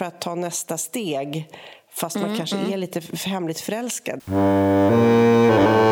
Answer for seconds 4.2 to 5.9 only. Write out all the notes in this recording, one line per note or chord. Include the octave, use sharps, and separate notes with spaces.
G2
A#2
A2
G2
A2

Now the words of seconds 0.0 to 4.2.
att ta nästa steg. Fast man kanske är lite hemligt förälskad.